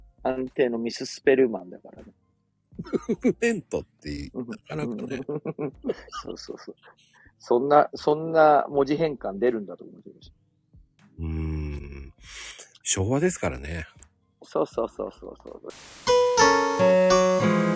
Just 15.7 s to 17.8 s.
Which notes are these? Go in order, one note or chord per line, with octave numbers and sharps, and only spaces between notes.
B4 C6
C#4 A4 A#4
F#3
F#4 D6
E3 F3 G#3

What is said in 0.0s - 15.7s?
安定のミススペルマンだからね。ムーブメントって、なかなかね。そうそうそう。そんな、そんな文字変換出るんだと思ってましうーん。昭和ですからね。た。そうそうそうそうそう。